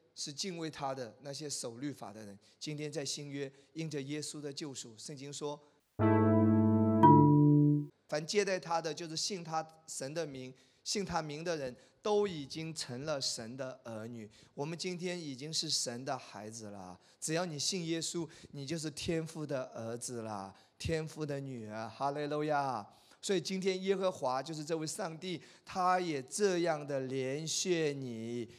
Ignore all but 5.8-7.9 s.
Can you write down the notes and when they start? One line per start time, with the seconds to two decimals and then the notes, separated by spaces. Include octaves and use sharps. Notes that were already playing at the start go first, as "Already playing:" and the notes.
5.99 G#2 A3 E4
7.03 D3 F4